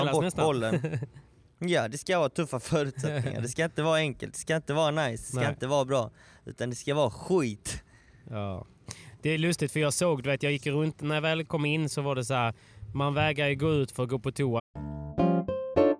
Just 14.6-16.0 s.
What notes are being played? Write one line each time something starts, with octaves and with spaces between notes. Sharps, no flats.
D2
F3 G3 C#4 F4
C5
D4 D#4 F4 A4 C#5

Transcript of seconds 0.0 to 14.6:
man bort nästan. bollen. Ja, det ska vara tuffa förutsättningar. Det ska inte vara enkelt, det ska inte vara nice, det ska Nej. inte vara bra. Utan det ska vara skit. Ja. Det är lustigt för jag såg, du vet jag gick runt, när jag väl kom in så var det så här. Man vägrar ju gå ut för att gå på toa